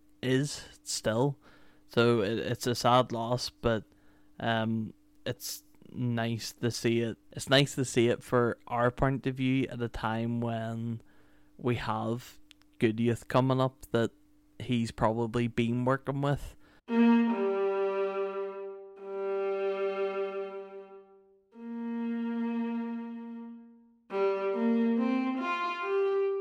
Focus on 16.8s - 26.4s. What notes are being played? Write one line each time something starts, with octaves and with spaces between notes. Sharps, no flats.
A#3
G3
G3
A#3
G3
A#3
C4
F4
G4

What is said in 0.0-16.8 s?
is still. So it, it's a sad loss, but um, it's nice to see it. It's nice to see it for our point of view at a time when we have good youth coming up that he's probably been working with,